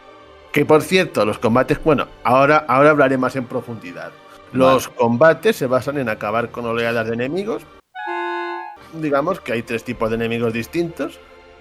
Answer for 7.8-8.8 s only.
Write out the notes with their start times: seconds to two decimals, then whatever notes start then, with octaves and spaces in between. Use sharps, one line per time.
7.94 F#5
7.98 G#5
8.02 A5
8.07 F4